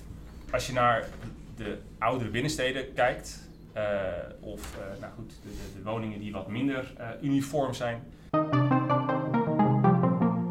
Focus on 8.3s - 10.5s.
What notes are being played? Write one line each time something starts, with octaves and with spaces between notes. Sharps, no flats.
D#3 D#4 D#5
C3 D4 D5
D#3 C4 C5
C3 D4 D5
D#3 C4 C5
C3
A#3 A#4
D#3
G#3 G#4
C3
F3 G3 G4
A#2 C4
F3 A#3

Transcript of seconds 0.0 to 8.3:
Als je naar de oudere binnensteden kijkt, eh, of eh, nou goed, de, de, de woningen die wat minder eh, uniform zijn,